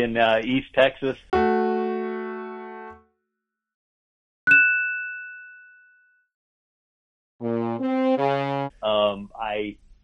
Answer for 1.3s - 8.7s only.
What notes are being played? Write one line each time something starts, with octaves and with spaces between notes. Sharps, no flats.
A3 F#4
F#6 E7
A#2
C4
C#3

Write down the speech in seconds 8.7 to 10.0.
um, I,